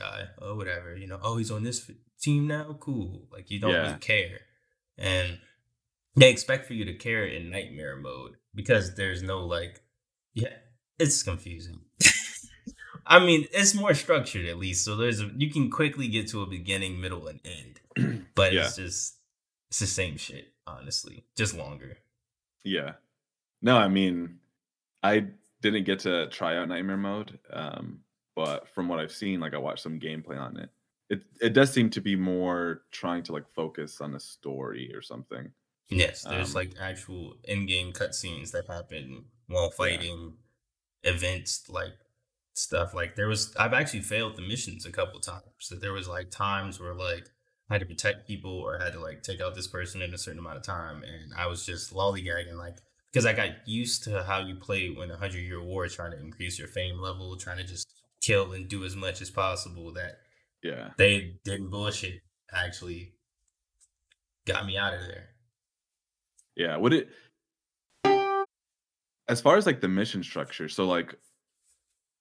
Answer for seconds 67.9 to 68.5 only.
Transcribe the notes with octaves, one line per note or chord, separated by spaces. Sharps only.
G4